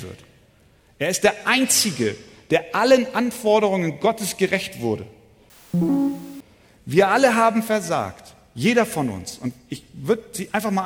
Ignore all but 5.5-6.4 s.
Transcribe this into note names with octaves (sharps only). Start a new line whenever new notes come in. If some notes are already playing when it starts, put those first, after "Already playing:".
F3
E4
C#4